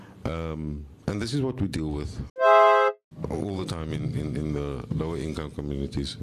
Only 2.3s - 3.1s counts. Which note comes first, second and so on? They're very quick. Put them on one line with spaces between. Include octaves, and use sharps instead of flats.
C5 E5 G#4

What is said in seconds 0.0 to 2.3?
um, and this is what we deal with